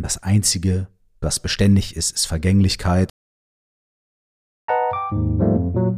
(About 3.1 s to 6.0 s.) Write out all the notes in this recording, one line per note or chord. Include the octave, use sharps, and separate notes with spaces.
B4 D#5 F#5 A5 A#5
G5 D6
D#2 G#2
G#2 F3 G3 A3 A#3
F2
A#2 F#3